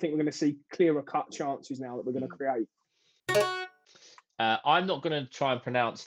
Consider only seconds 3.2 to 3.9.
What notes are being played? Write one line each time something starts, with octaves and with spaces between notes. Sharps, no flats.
F#4
G#3
F#4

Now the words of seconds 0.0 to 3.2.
think we're going to see clearer cut chances now that we're going to mm. create.